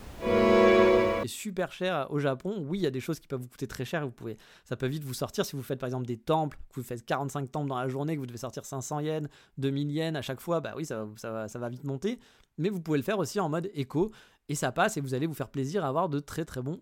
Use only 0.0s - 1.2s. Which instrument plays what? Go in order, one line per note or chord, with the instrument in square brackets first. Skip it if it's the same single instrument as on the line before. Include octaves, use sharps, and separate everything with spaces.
[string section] G#2 A#3 B4 [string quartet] E4 C#5 [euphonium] F#4